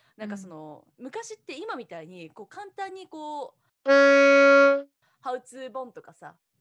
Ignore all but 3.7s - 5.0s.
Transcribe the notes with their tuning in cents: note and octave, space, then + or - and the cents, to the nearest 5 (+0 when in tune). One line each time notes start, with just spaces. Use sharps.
C#4 +5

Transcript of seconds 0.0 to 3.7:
なんかその、昔って今みたいにこう簡単にこう